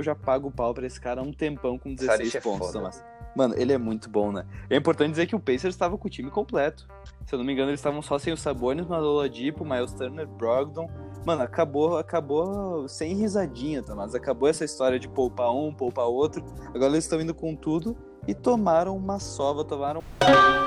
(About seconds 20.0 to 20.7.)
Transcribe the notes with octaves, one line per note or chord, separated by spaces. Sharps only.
F#5
C#4
G4